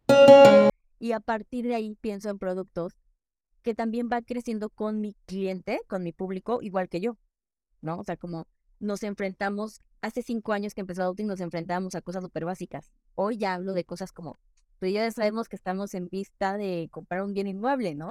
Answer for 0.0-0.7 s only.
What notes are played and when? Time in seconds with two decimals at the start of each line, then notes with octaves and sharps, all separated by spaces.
0.09 C#4
0.28 C#4
0.45 G#3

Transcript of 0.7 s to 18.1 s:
Y a partir de ahí pienso en productos que también va creciendo con mi cliente, con mi público, igual que yo, ¿no? O sea, como nos enfrentamos, hace cinco años que empezó Adulting, nos enfrentamos a cosas súper básicas. Hoy ya hablo de cosas como, pues ya sabemos que estamos en vista de comprar un bien inmueble, ¿no?